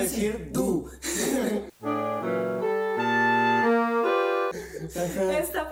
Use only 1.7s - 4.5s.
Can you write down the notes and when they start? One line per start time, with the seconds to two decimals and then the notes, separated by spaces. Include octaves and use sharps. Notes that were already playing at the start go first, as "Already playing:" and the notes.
1.83 A2 D4 G#4
2.21 A#2 C#3 E3 F#3 C#4 E4
2.61 G3 A4 A5
2.97 A#2 G4 G#4 A5
3.63 A#3
4.04 F4 G4 G#4 B4 C5 D5